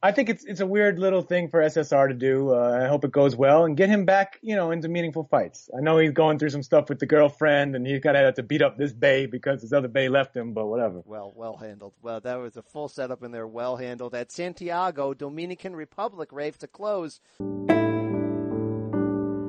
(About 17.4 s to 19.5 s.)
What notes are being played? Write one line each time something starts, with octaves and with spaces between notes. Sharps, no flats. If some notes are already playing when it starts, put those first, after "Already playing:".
Already playing: A2 G3 D4
A2 E4
G3 D4
A2
G3 D4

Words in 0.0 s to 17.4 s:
I think it's it's a weird little thing for SSR to do. Uh, I hope it goes well and get him back, you know, into meaningful fights. I know he's going through some stuff with the girlfriend and he's got to have to beat up this bay because his other bay left him, but whatever. Well, well handled. Well, that was a full setup in there, well handled. At Santiago, Dominican Republic, Rafe to close.